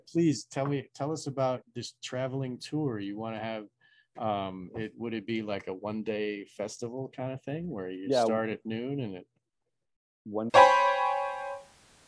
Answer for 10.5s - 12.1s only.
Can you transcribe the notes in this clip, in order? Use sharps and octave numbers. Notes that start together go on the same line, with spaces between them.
C5 C#5 G5 G#5 B5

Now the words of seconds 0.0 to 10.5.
please tell me, tell us about this traveling tour you want to have um it would it be like a one day festival kind of thing where you yeah, start at noon and it one